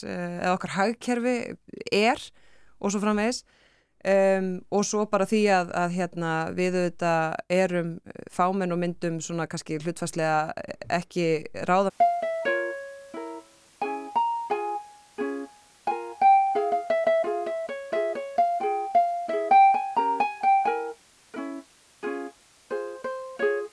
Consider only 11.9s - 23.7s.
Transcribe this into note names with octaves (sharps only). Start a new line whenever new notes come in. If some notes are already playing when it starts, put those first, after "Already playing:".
F5
E5
F4 A#4 C#5
E4 A#4
C#4 E4 G#4 G#5
A#5
F4 G#4 G#5
C#4 F4 G#4
F4 A#4 G#5
G5
E4 G#4 F5
F5
E5
E5
F4 G#4 F5
E5
C#5
F4 G#4 E5
C#5
F5
F4 G#4 G5
F5
E4 G#4 E5
G5
G#5
C#4 G4 A#4 A#5
G#5
G5
E4 A#4 G#5
C#4 E4 A#4
C#4 F4 G#4
F4 G#4 C5
C5
F4 G#4 C#5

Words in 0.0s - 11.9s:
eh, eða okkar hagkerfi er og svo framvegs Um, og svo bara því að, að hérna, við auðvitað erum fámenn og myndum svona kannski hlutfastlega ekki ráða